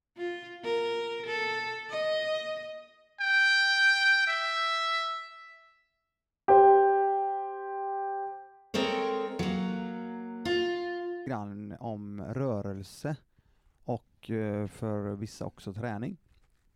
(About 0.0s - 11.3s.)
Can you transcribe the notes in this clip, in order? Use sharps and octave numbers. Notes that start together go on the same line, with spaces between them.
F4
A#4
A4
D#5
G5
E5
G4 C5
G#3 C4 A4 A#4 C#5
F#3 A#3
F4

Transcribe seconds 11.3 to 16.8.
grann om rörelse och eh, för vissa också träning.